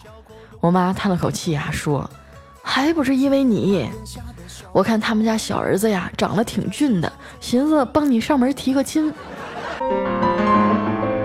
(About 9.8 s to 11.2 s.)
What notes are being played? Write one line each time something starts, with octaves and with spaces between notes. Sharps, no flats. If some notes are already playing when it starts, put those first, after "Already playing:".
Already playing: C4 A#5
G3
A#2
F3 B5
G#3
C6
G#2
A3
A2
C4